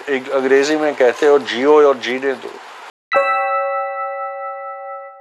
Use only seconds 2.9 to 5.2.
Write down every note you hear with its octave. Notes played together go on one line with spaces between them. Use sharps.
C#5 G5 E6 B6